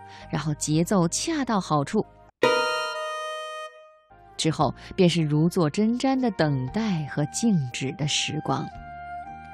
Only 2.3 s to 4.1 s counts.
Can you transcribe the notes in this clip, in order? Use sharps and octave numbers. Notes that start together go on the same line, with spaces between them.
A#4 B4 D#5 F6
D#5